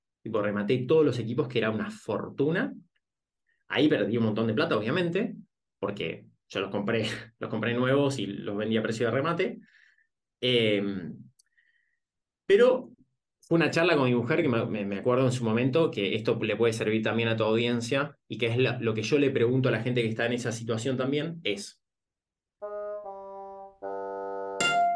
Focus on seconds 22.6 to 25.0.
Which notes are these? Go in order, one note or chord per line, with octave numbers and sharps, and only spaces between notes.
G#3
G3
G2
F5